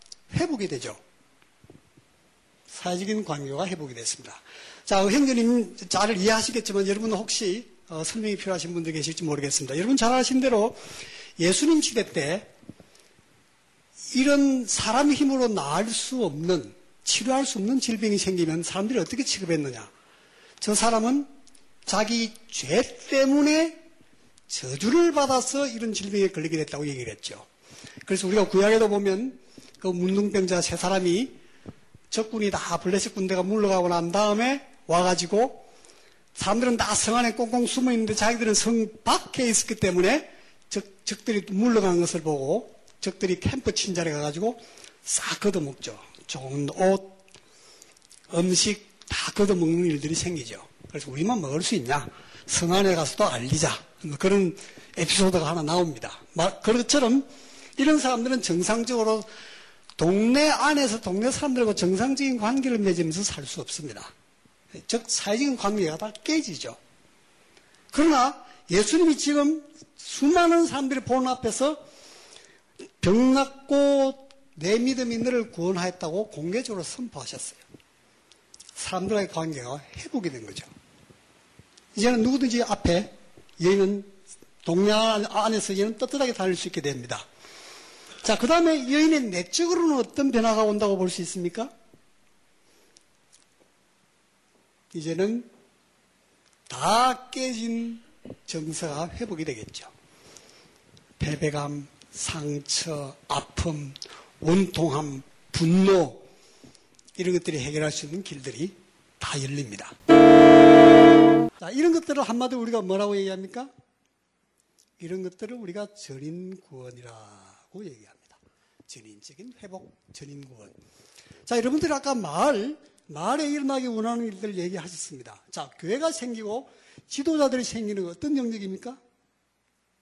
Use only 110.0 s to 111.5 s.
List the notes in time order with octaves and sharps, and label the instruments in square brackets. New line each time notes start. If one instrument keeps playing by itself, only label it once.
[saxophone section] D3 A#3 E4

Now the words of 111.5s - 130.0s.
자, 이런 것들을 한마디로 우리가 뭐라고 얘기합니까? 이런 것들을 우리가 전인 구원이라고 얘기합니다. 전인적인 회복, 전인 구원. 자, 여러분들 아까 마을, 마을에 일어나기 원하는 일들 얘기하셨습니다. 자, 교회가 생기고 지도자들이 생기는 어떤 영역입니까?